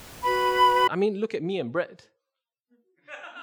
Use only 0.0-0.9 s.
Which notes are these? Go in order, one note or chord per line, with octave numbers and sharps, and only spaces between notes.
F#4 B4 B5